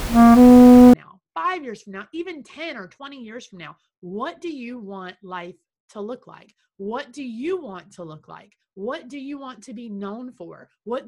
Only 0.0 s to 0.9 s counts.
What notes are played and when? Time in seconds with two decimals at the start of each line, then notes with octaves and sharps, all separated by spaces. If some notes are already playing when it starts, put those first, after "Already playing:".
0.11 A#3
0.35 B3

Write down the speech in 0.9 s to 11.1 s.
now, five years from now, even 10 or 20 years from now. What do you want life to look like? What do you want to look like? What do you want to be known for? What